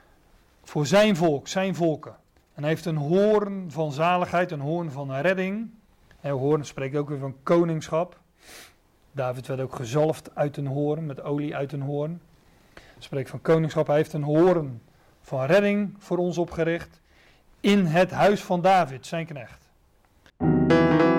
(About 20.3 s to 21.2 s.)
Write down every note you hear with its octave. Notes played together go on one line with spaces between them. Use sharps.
E2 C3 D#3 F#3
E3
D#3
E3 F#3 C4 F#4